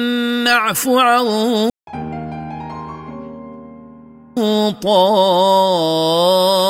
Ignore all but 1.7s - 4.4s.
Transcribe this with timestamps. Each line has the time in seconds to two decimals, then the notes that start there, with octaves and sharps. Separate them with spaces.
1.87 G#5
1.93 D#2 D#3 A#3 G5
2.12 F5
2.32 G5
2.50 G#5
2.60 A#5
2.70 C6
2.88 C#6
3.07 C3 G3 A#3 C#4 C6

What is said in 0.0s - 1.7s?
نعف عن